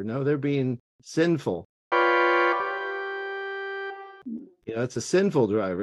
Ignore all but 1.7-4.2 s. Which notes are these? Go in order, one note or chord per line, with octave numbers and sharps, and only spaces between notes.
F4 B4 C#5 D5 G5
G4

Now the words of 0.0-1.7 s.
No they're being sinful.